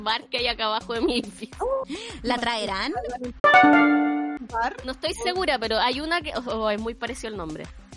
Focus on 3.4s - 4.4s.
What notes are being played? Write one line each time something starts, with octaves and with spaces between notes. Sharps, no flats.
D5
F#5
D4
F5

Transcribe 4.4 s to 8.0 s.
No estoy segura, pero hay una que... Oh, es muy parecido el nombre.